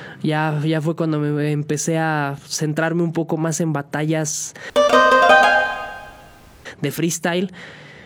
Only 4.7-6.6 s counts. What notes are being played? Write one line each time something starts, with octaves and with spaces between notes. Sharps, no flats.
D5
F5
C5 D#5
C5 D#5
F5
D#5 G5
F5 G#5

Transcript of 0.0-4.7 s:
Ya, ya fue cuando me empecé a un poco más en batallas